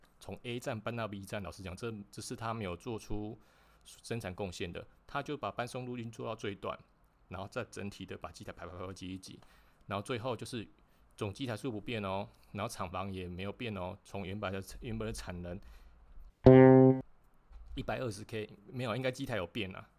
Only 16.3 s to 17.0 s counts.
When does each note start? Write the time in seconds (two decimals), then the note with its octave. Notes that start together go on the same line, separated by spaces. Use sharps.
16.46 C3